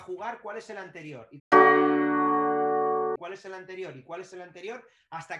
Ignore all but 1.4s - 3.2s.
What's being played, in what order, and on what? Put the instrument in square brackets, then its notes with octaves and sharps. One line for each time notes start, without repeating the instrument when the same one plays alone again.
[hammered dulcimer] D3 F#3 A#3 F#4